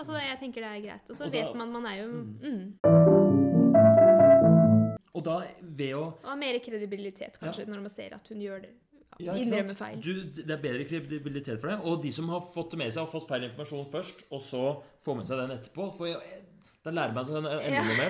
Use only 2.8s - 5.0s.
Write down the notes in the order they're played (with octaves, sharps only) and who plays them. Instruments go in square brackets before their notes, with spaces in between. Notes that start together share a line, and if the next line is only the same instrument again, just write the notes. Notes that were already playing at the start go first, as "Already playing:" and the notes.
[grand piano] E3 D5
G3 D4 F4
C#3
F3 A#3 C#4
A2 E5
G3 D4 F4 E5
C#3 E5
E3 A3
A2